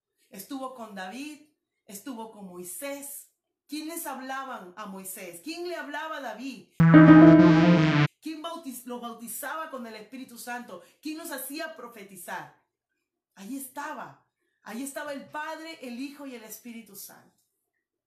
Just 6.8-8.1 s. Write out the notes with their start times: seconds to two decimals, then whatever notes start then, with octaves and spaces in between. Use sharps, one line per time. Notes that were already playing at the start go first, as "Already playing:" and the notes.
Already playing: E3
6.94 D#4
7.08 D#4
7.22 E4
7.39 F3
7.50 E3
7.63 F3
7.77 D#3
7.91 D3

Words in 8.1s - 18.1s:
¿Quién lo bautizaba con el Espíritu Santo? ¿Quién nos hacía profetizar? Ahí estaba. Ahí estaba el Padre, el Hijo y el Espíritu Santo.